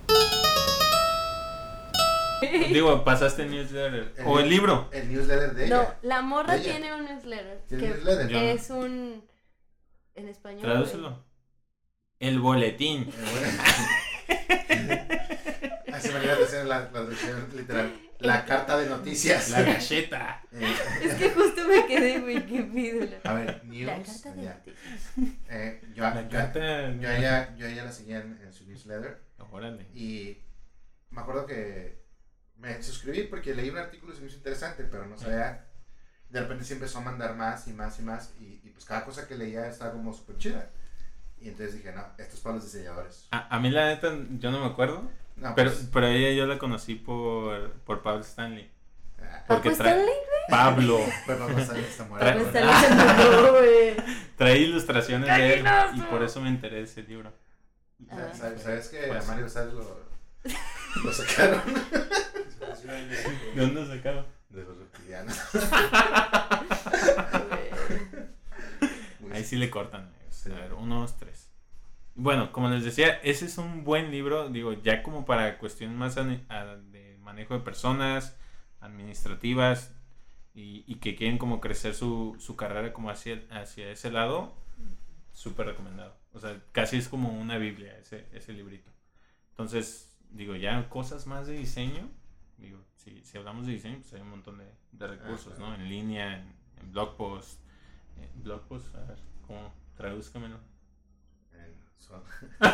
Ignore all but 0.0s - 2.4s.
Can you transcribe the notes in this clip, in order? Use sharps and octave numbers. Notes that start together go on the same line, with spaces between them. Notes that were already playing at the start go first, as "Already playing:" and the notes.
A4
F#5
G#5
F#5
D#5
C#5
C#5
D#5
E5
F#5
E5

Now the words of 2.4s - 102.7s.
digo, pasaste el newsletter. El O el li- libro. El newsletter de No, ella. la morra Ella. tiene un newsletter. ¿Tiene que un newsletter? No. es un. En español. Tradúcelo. El boletín. Así me iba a decir la, la traducción literal. La carta de noticias. La galleta. Eh, Es que justo me quedé, güey, qué pídula. a ver, news. La carta de ya. noticias. Eh, yo, La yo- carta. yo a ella, yo a ella la seguía en, en su newsletter. Órale. Y me acuerdo que me suscribí porque leí un artículo y se me hizo interesante, pero no sabía. De repente se empezó a mandar más y más y más. Y, y pues cada cosa que leía estaba como súper chida. Y entonces dije, no, esto es para los diseñadores. A, a mí la neta, yo no me acuerdo. No, Pero, pues, pero ella yo la conocí por, por Pablo Stanley. ah, Porque ¿Paco trae- Stanley? Pablo. pues. Paco Stanley se murió, güey. Trae ilustraciones de él y por eso me enteré de ese libro. Ah. ¿Sabes, sabes que Pues- a Mario González lo, lo sacaron ¿De dónde sacaba? de los reptilianos? Ahí sí le cortan. A ver, uno, dos, tres. Bueno, como les decía, ese es un buen libro, digo, ya como para cuestiones más de manejo de personas, administrativas, y, y que quieren como crecer su, su carrera como hacia, hacia ese lado, súper recomendado. O sea, casi es como una Biblia ese, ese librito. Entonces, digo, ya cosas más de diseño, digo, si, si hablamos de diseño, pues hay un montón de, de recursos, ¿no? En línea, en, en blog post, en blog post, a ver, ¿cómo? Tradúzcamelo. Son